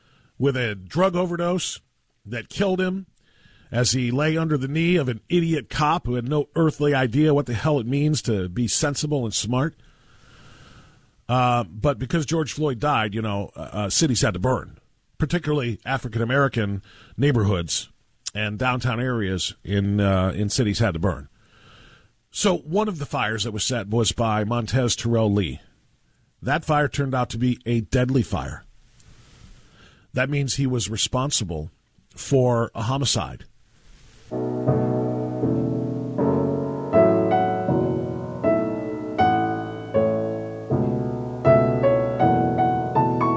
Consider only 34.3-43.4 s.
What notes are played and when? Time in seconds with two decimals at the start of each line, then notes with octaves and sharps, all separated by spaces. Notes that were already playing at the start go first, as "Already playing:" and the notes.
Already playing: B1 B2 A3
34.67 B1 B2 A3
35.42 E1 E2 C#3 A3
36.18 F#1 F#2 C#3 A3
36.93 A1 A2 F#3 A3 E5
37.31 F#5
37.68 F#1 E2 B2 F#3
38.44 B1 A2 A3 E5
39.18 A1 A2 A3 F#5
39.94 A1 A2 E3 A3 C#5
40.70 C#2 B2 A3
41.45 C#2 B2 A3 E5
41.83 C#5
42.20 F#1 E2 B2 A3 F#5
42.58 F#5
42.95 E2 B2 A3 A5
43.21 C#6